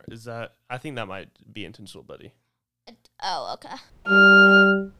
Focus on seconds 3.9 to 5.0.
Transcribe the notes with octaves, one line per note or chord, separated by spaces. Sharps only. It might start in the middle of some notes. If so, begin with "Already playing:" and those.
G3 F6